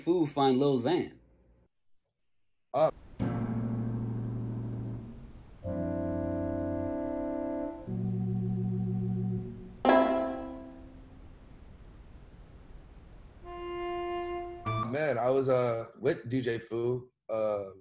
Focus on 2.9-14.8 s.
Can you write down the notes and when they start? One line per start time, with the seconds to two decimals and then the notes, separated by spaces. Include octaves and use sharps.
3.19 C2 A#2 A3
5.64 F#2 F3 G3 C4 D4 E4
7.87 A#2 F#3
9.85 C4 E4
13.44 F4
14.66 A2 D6